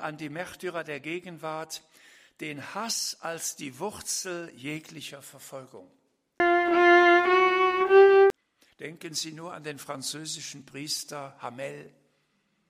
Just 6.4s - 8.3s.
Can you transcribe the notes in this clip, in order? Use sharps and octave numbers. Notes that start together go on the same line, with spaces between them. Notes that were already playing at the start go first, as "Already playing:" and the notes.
Already playing: F4
F4
F#4
G4